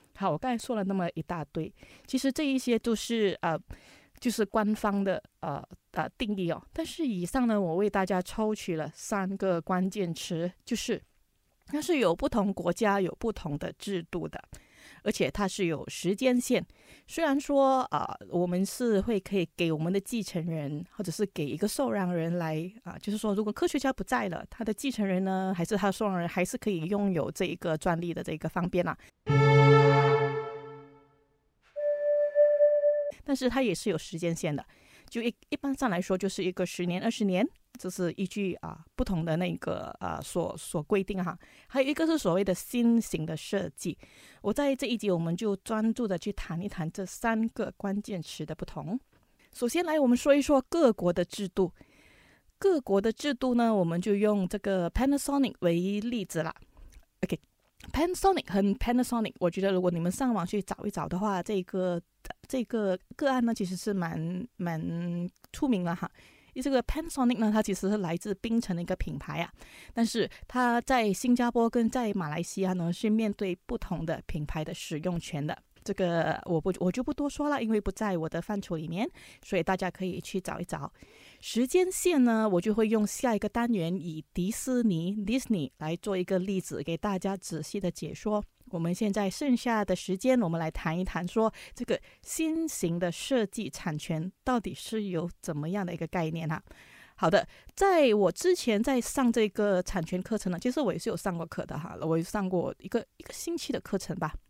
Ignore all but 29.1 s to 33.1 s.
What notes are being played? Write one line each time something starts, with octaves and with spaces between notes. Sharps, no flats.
C#3 A4
D5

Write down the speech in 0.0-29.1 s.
好，我刚才说了那么一大堆，其实这一些都是呃。就是官方的呃呃定义哦。但是以上呢，我为大家抽取了三个关键词，就是它是有不同国家有不同的制度的。而且它是有时间线，虽然说啊，我们是会可以给我们的继承人，或者是给一个受让人来啊，就是说，如果科学家不在了，他的继承人呢，还是他的受让人，还是可以拥有这一个专利的这个方便啦。